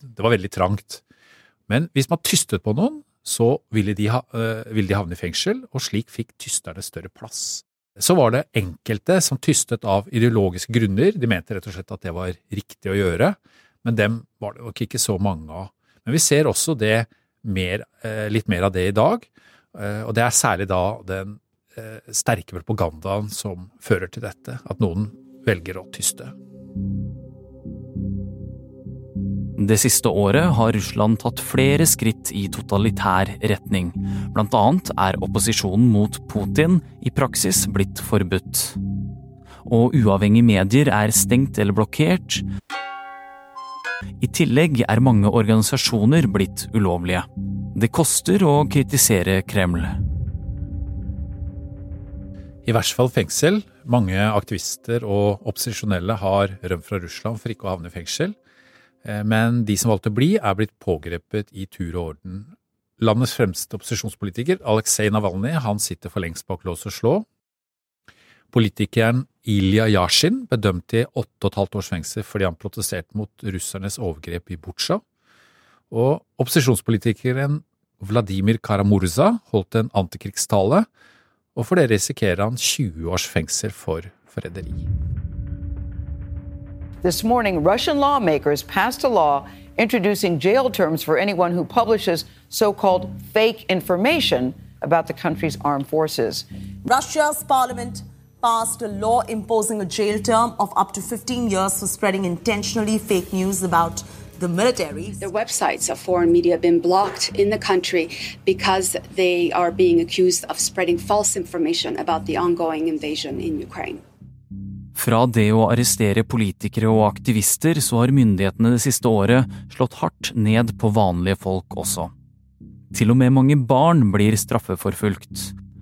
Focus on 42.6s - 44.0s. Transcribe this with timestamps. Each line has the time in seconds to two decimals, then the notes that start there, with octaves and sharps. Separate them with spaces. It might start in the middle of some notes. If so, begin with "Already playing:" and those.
42.70 C#4 G4 C#5
43.56 C6
43.84 B4 F5 G#6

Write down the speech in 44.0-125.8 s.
I tillegg er mange organisasjoner blitt ulovlige. Det koster å kritisere Kreml. I hvert fall fengsel. Mange aktivister og opposisjonelle har rømt fra Russland for ikke å havne i fengsel. Eh, men de som valgte å bli, er blitt pågrepet i tur og orden. Landets fremste opposisjonspolitiker, Aleksej Navalnyj, han sitter for lengst bak lås og slå. Politikeren Ilja Yashin ble dømt til åtte og et halvt års fengsel fordi han protesterte mot russernes overgrep i Butsja. Og opposisjonspolitikeren Vladimir Karamurza holdt en antikrigstale, og for det risikerer han 20 års fengsel for forræderi. This morning, Russian lawmakers passed a law introducing jail terms for anyone who publishes so called fake information about the country's armed forces. Russia's parliament passed a law imposing a jail term of up to 15 years for spreading intentionally fake news about the military. The websites of foreign media have been blocked in the country because they are being accused of spreading false information about the ongoing invasion in Ukraine. Fra det å arrestere politikere og aktivister, så har myndighetene det siste året slått hardt ned på vanlige folk også. Til og med mange barn blir straffeforfulgt.